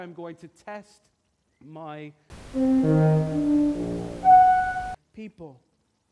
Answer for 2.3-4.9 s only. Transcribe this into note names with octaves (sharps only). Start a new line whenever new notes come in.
C4
D#3
D4
A#1
F#5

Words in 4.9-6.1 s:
people.